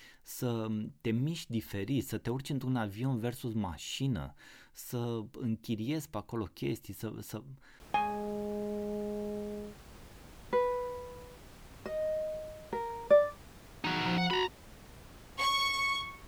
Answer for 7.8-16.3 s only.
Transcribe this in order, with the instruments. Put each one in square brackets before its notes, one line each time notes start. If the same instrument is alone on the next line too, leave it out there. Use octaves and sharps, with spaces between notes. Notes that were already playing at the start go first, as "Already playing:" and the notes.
[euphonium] G#3 [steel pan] G#5
[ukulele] B4
D#5
A#4
D5
[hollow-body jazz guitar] E2 [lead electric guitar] D#4 F#4
[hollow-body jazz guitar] F3 A#5
[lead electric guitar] F#5
[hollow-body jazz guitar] F#4 [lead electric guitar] A#5 B5
[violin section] C#6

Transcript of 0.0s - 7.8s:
să te miști diferit, să te urci într-un avion versus mașină, să închiriezi pe acolo chestii, să, să